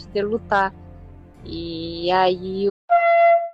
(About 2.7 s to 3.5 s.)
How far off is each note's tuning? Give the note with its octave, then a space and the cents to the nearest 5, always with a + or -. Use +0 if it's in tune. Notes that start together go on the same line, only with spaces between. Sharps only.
F5 -45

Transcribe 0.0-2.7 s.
de lutar. E aí